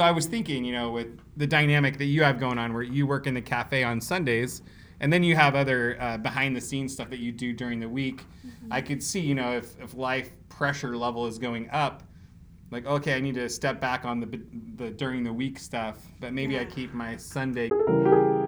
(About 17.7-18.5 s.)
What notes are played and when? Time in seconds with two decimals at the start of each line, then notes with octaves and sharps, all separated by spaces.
17.71 G#4
17.79 A4
17.87 C#3 E3 G3 A#4
18.05 G4
18.12 G#4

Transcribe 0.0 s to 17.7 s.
I was thinking, you know, with the dynamic that you have going on where you work in the cafe on Sundays and then you have other uh, behind the scenes stuff that you do during the week. Mm-hmm. I could see, you know, if, if life pressure level is going up, like okay, I need to step back on the the during the week stuff, but maybe I keep my Sunday